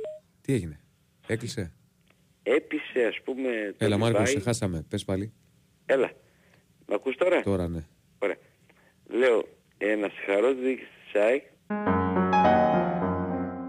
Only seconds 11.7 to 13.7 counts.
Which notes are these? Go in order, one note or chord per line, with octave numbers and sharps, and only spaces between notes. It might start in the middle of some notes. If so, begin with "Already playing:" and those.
Already playing: G#3
F#2
F#3
G#5
D#2 D#5 F#5
F3
F#2
C4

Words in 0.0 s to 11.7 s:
Τι έγινε. Έκλεισε; Έπεισε ας πούμε το Έλα Μάρκο, Dubai. σε χάσαμε. Πες πάλι. Έλα. Μ' ακούς τώρα; Τώρα ναι. Ωραία. Λέω, ε, να συγχαρώ τη διοίκηση της ΑΕΚ.